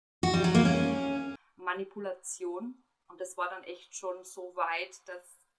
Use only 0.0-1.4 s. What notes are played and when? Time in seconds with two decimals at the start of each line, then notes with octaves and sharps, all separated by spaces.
0.23 F#4
0.34 G3
0.44 F#3
0.55 A#3
0.65 C#4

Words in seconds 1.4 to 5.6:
Manipulation und das war dann echt schon so weit, dass